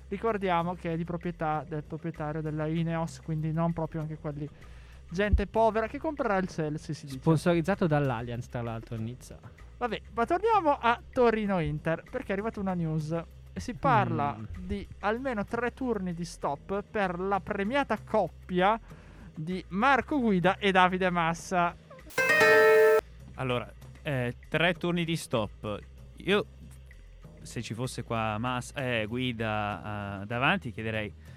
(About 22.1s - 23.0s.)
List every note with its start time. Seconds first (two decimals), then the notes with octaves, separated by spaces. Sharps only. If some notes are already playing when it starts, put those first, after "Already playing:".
22.18 C5
22.29 D#5
22.40 A4